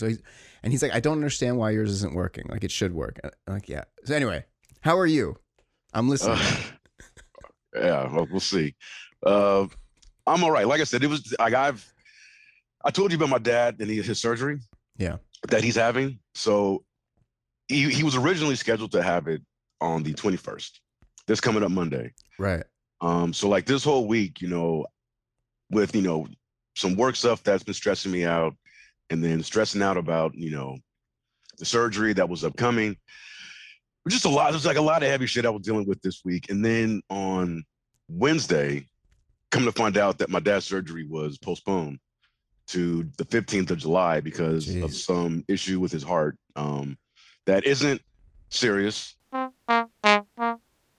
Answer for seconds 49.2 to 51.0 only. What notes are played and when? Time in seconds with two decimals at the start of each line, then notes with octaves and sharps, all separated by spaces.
49.33 C4
49.69 A#3
50.05 G#3
50.40 A#3